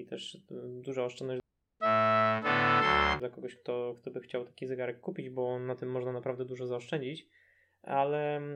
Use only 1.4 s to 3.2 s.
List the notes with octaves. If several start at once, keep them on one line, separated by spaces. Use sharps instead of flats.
A2 E5
A2 D3 B3 A4
D2 F#3 C6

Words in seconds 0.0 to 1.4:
też e, duża oszczędność